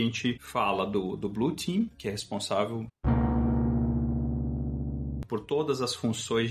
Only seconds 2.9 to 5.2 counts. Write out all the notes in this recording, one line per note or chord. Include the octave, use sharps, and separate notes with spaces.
C#2 B2 A#3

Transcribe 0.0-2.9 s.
a gente fala do, do Blue Team, que é responsável